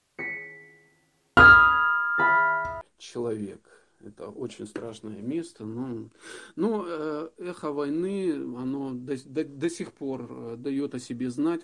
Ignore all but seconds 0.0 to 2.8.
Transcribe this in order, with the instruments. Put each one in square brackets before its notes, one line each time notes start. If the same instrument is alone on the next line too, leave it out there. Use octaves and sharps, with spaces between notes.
[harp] B6 C#7
[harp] B5 D#6 G#6 [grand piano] F6
[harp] E5 B5 A6